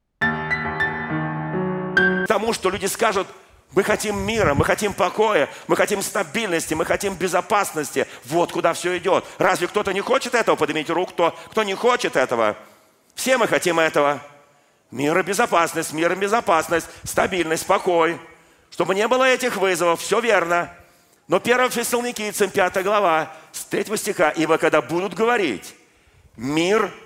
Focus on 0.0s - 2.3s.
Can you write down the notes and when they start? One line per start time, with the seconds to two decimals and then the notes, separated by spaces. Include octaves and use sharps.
0.21 D#2 A6
0.51 B6
0.65 D#2
0.80 A6
1.10 D#3
1.53 F#3
1.97 F#3 G6